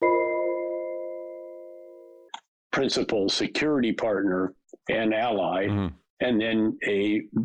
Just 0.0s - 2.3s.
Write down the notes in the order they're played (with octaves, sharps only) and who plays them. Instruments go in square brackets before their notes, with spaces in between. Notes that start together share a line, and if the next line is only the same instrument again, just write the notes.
[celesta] F4 A#4 C5 D#5 B5 C7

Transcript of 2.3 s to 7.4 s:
principal security partner and ally, mm-hmm. and then a